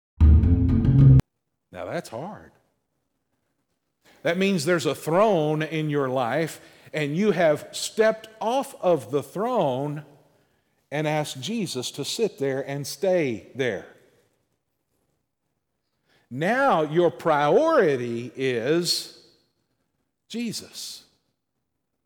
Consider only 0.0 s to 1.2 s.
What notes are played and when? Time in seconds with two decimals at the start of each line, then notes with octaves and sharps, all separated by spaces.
0.20 D#2 A2
0.43 F2
0.69 A2 A#3
0.85 C#3
0.99 C2 E3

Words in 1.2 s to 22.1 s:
Now, that's hard. That means there's a throne in your life, and you have stepped off of the throne and asked Jesus to sit there and stay there. Now, your priority is Jesus.